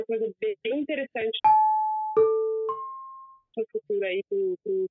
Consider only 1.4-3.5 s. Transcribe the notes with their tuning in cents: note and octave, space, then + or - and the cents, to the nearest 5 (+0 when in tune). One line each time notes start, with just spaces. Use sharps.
A5 -35
A4 +5
C6 +30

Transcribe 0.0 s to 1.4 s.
coisa bem interessante